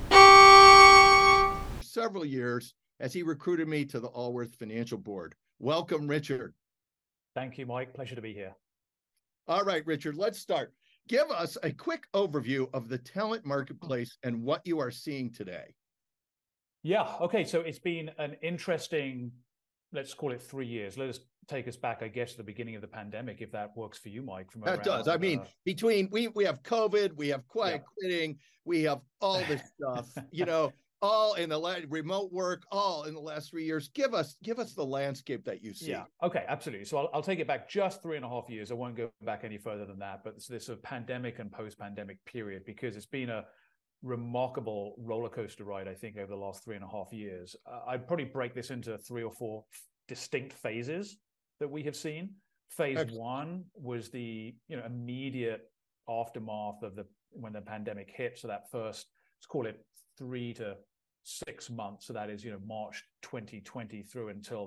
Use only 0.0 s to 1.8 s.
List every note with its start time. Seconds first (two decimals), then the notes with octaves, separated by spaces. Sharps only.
0.12 G4 C#6